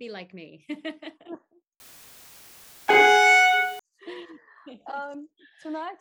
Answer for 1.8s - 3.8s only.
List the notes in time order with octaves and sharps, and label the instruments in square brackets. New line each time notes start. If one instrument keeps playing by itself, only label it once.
[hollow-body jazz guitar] G#4 G#5 [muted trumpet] F#5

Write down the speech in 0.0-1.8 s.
be like me.